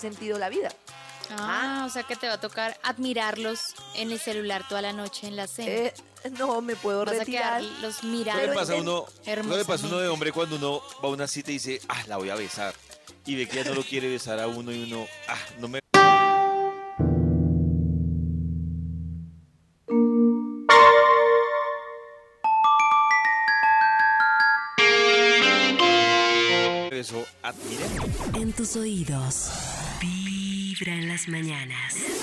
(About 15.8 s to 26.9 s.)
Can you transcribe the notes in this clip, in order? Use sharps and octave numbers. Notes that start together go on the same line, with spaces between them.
G4
E2 A#2 D3 E3
A#3 D4 A#4
A#4 D5 C6 C#6 A6 A#6
A5
D6
D7
D6
B6
A#6
G#6
A5
G6
G#6
F6
G#6
A#3 G#4
G2 C4
F4 A#4 C6
F3